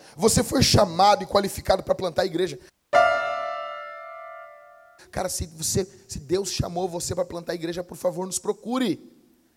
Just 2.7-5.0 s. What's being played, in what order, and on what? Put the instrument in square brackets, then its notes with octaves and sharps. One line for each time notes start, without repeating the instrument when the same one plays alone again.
[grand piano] D5 E5 F5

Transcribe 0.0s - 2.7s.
Você foi chamado e qualificado para plantar a igreja.